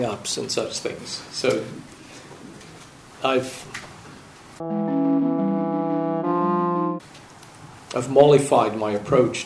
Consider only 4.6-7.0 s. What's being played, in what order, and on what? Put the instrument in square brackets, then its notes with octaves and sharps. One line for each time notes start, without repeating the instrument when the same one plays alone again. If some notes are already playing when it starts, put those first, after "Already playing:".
Already playing: [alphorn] E3
[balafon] G#3
C#4
C#4
[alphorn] E3 [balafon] B3
[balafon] G3
D4
D4
D4
G3
[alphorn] F3 [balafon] D4
[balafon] G3
C4
D#4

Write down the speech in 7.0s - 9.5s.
I've mollified my approach